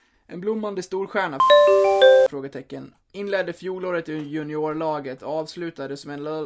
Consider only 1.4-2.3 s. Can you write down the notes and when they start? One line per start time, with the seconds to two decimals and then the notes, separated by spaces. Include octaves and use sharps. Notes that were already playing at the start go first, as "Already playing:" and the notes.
Already playing: C6
1.50 D5
1.67 G4
1.84 G5
2.02 C5